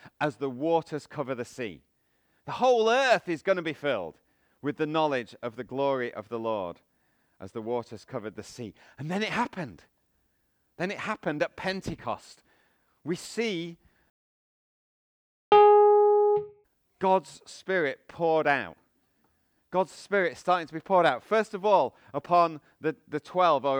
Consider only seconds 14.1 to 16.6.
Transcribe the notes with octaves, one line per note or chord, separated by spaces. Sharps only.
G#4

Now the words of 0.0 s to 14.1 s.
as the waters cover the sea. The whole earth is going to be filled with the knowledge of the glory of the Lord as the waters covered the sea. And then it happened. Then it happened at Pentecost. We see